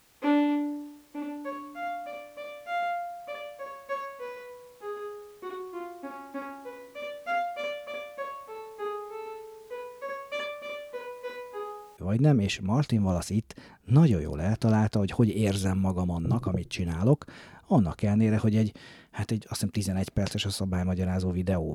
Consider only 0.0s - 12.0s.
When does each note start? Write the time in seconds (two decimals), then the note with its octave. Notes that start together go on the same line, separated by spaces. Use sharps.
0.22 D4
1.14 D4
1.45 C#5
1.75 F5
2.06 D5
2.37 D5
2.66 F5
3.28 D5
3.59 C#5
3.89 C#5
4.20 B4
4.81 G#4
5.42 F#4
5.73 F4
6.03 C#4
6.34 C#4
6.65 B4
6.95 D5
7.26 F5
7.57 D5
7.87 D5
8.18 C#5
8.47 A4
8.78 G#4
9.10 A4
9.70 B4
10.01 C#5
10.32 D5
10.62 D5
10.93 B4
11.23 B4
11.53 G#4